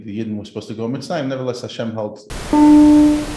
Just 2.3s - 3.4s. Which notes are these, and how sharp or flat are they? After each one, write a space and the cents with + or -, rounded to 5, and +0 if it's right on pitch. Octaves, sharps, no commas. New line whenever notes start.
D4 +30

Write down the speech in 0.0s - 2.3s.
the Yidden were supposed to go mitzvim, nevertheless Hashem held